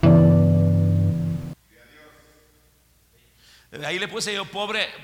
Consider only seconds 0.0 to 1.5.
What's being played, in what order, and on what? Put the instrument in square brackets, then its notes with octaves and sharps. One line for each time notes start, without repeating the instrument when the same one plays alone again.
[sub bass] G2 [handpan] C#3 B3 D5 [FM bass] E3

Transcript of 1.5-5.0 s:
Ahí le puse yo, pobre,